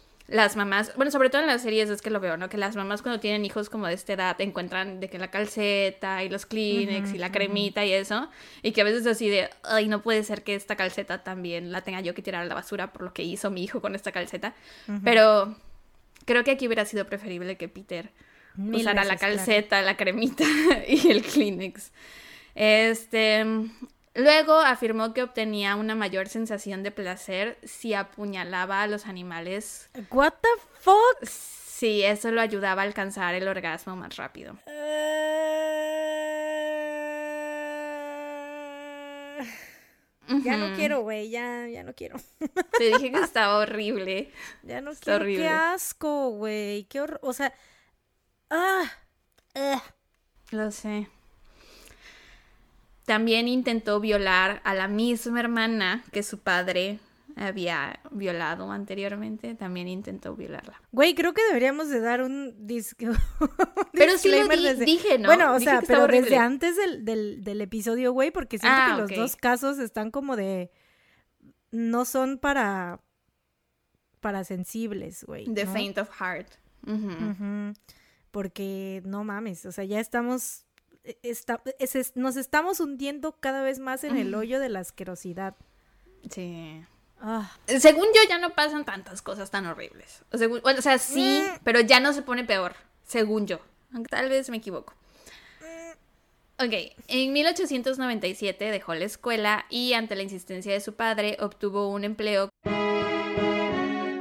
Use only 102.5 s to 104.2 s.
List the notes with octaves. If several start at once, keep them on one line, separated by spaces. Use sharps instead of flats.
G#3 E4 G#4
G#3
G#3 E4 G#4
G#3 C#4 F#4